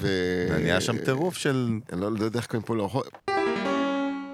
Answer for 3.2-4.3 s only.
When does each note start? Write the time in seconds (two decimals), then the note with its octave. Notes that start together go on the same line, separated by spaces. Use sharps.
3.28 G4
3.37 E4
3.46 A#3
3.56 G3
3.65 C#4